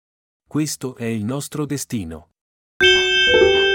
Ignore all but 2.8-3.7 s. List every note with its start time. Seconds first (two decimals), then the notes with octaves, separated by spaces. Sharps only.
2.81 F#4 G6 C#7 E7 G7
3.27 B4
3.34 A4
3.41 G4